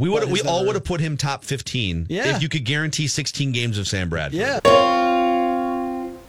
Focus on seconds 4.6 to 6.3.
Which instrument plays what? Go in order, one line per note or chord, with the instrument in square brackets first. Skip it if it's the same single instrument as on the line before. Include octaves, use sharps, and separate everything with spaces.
[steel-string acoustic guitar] C4 F4 [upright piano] C#5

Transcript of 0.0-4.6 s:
We would we all would have put him top 15 yeah. if you could guarantee 16 games of Sam Bradford, yeah.